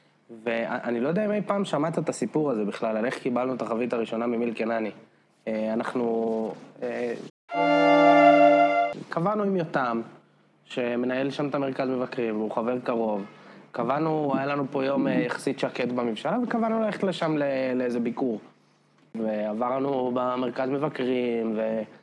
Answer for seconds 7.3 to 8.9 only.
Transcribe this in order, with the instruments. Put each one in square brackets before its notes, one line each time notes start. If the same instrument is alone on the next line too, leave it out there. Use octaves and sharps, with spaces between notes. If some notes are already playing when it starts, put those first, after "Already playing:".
[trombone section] E3 D4 [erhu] F5